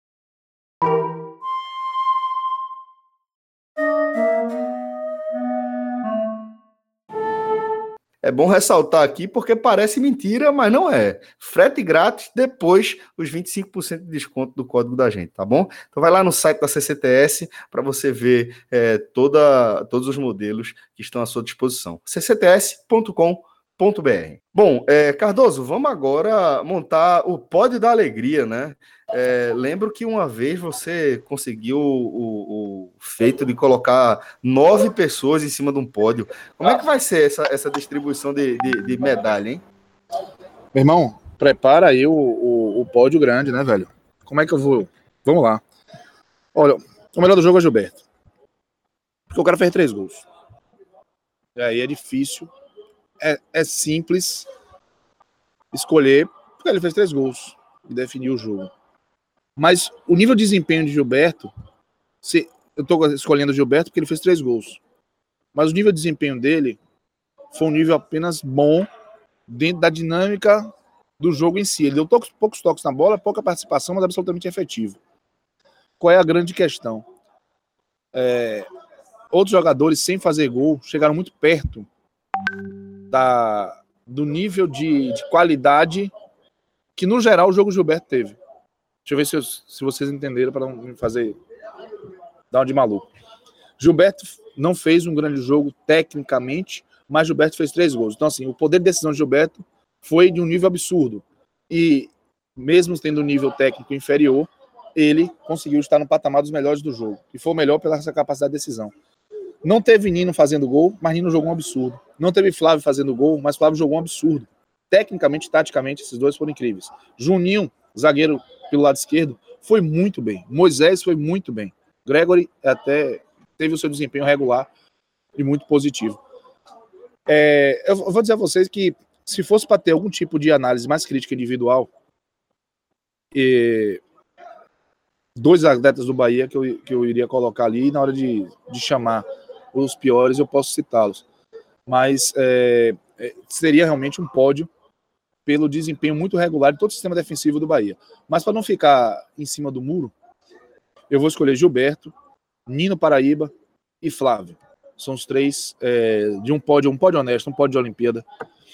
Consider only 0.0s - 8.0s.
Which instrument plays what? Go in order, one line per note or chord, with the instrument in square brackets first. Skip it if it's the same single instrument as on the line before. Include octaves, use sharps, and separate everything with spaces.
[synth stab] E3 G4 A#4 [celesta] B5
[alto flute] C6
[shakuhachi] D4 [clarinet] D#5
[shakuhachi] A#3 [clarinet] E5
[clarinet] B3 [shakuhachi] D#5
[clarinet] B3
A3
[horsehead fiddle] A4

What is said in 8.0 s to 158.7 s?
É bom ressaltar aqui porque parece mentira, mas não é. Frete grátis, depois os 25% de desconto do código da gente, tá bom? Então vai lá no site da CCTS para você ver é, toda, todos os modelos que estão à sua disposição. ccts.com.br Bom, é, Cardoso, vamos agora montar o pódio da alegria, né? É, lembro que uma vez você conseguiu o, o, feito de colocar nove pessoas em cima de um pódio. Como é que vai ser essa, essa distribuição de, de, de medalha, hein? Meu irmão, prepara aí o, o, o, pódio grande, né, velho? Como é que eu vou? Vamos lá. Olha, o melhor do jogo é Gilberto. Porque o cara fez três gols. E aí é difícil. É, é simples escolher, porque ele fez três gols e definiu o jogo. Mas o nível de desempenho de Gilberto, se, eu estou escolhendo o Gilberto porque ele fez três gols. Mas o nível de desempenho dele foi um nível apenas bom dentro da dinâmica do jogo em si. Ele deu poucos, poucos toques na bola, pouca participação, mas absolutamente efetivo. Qual é a grande questão? É, outros jogadores, sem fazer gol, chegaram muito perto da, do nível de, de qualidade que, no geral, o jogo Gilberto teve. Deixa eu ver se, eu, se vocês entenderam para não me fazer dar um de maluco. Gilberto não fez um grande jogo tecnicamente, mas Gilberto fez três gols. Então, assim, o poder de decisão de Gilberto foi de um nível absurdo. E, mesmo tendo um nível técnico inferior, ele conseguiu estar no patamar dos melhores do jogo. E foi o melhor pela sua capacidade de decisão. Não teve Nino fazendo gol, mas Nino jogou um absurdo. Não teve Flávio fazendo gol, mas Flávio jogou um absurdo. Tecnicamente, taticamente, esses dois foram incríveis. Juninho, zagueiro pelo lado esquerdo, foi muito bem. Moisés foi muito bem. Gregory até teve o seu desempenho regular e muito positivo. É, eu vou dizer a vocês que se fosse para ter algum tipo de análise mais crítica individual, e dois atletas do Bahia que eu, que eu iria colocar ali, na hora de, de chamar os piores, eu posso citá-los. Mas é, é, seria realmente um pódio pelo desempenho muito regular de todo o sistema defensivo do Bahia. Mas para não ficar em cima do muro, eu vou escolher Gilberto, Nino Paraíba e Flávio. São os três é, de um pódio, um pódio honesto, um pódio de Olimpíada,